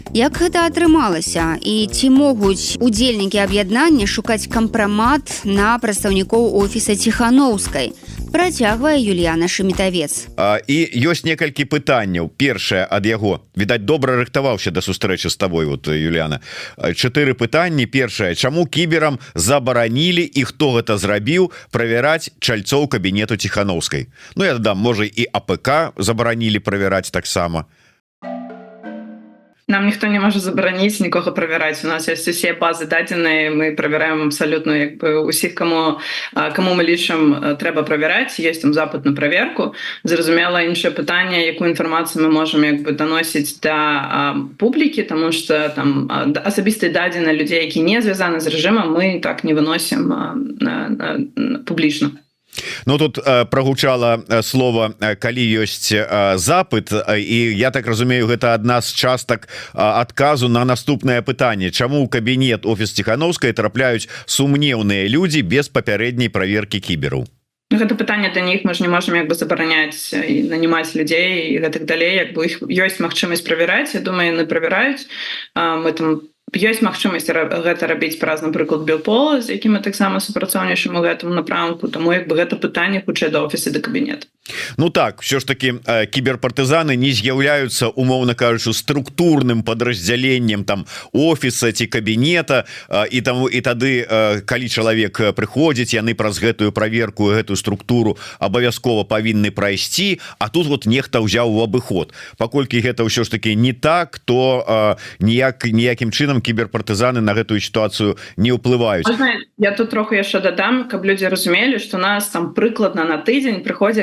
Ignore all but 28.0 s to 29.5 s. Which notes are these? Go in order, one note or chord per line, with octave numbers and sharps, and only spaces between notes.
F#3 B3 D5 E5 F5 G5
A4
A3 D#4 C5 D5